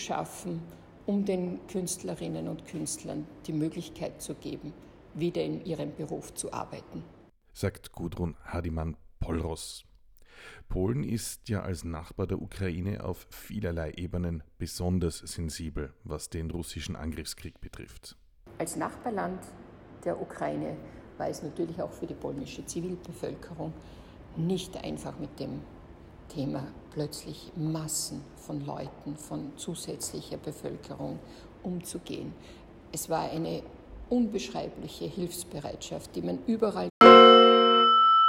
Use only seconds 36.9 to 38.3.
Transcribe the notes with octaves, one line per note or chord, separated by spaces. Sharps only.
A#3 F#4 C5 E6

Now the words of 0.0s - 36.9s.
schaffen, um den Künstlerinnen und Künstlern die Möglichkeit zu geben, wieder in ihrem Beruf zu arbeiten. Sagt Gudrun Hardiman-Polros. Polen ist ja als Nachbar der Ukraine auf vielerlei Ebenen besonders sensibel, was den russischen Angriffskrieg betrifft. Als Nachbarland der Ukraine war es natürlich auch für die polnische Zivilbevölkerung nicht einfach mit dem Thema plötzlich Massen von Leuten, von zusätzlicher Bevölkerung umzugehen. Es war eine unbeschreibliche Hilfsbereitschaft, die man überall